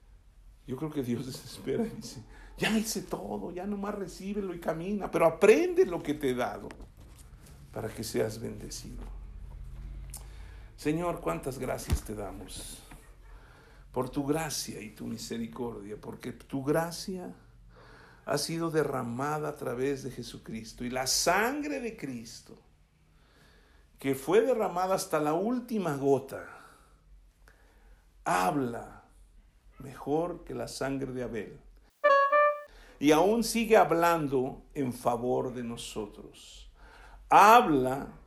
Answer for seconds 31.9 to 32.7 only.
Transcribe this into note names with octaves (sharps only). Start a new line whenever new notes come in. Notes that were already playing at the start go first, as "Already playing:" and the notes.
D5
C#5
D5